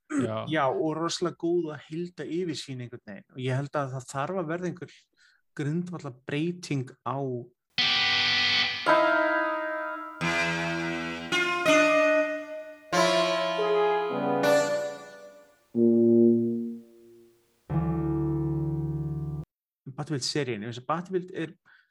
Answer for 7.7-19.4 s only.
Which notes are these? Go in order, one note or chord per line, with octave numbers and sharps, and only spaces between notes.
B3 G4
D#4 E4 F5
E2
F4
D4 D#5
F3 E4 C#5
G#4
C#3 G3 B3
D4
A#2
D2 E3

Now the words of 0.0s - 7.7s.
já, já, og rosalega góð að hilda yfirsýn einhvern veginn. Og ég held að það þarf að verða einhver grundvallar breyting á